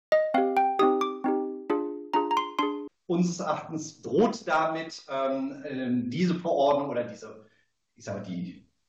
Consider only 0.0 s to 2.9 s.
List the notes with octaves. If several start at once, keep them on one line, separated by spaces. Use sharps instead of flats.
D#5
C4 G4 F5
G5
C4 D#4 G4 D#6
D6
C4 D#4 G4
D4 F4 G#4
D4 F4 G#4 A#5
A#5
C6
D4 G#4 C6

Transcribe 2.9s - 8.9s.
Unseres Erachtens droht damit ähm, ähm, diese Verordnung oder diese, ich sage die,